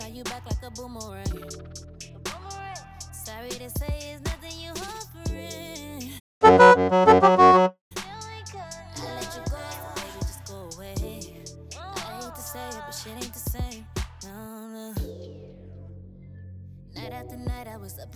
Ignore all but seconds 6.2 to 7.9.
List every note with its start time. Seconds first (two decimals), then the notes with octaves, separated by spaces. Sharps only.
6.44 F#2 A4
6.58 F#3 B4
6.75 F#2
6.91 F#3
7.05 F#2 A4
7.22 F#3 G4
7.38 F#2 F#4
7.53 F#3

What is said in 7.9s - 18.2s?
I let you go, baby, just go away. I hate to say it, but shit ain't the same. No, no. Night after night, I was up